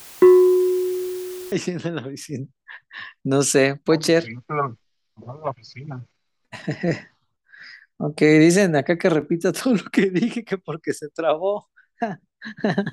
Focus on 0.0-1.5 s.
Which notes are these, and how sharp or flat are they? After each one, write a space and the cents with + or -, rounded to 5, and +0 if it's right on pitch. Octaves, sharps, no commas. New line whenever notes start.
F#4 -20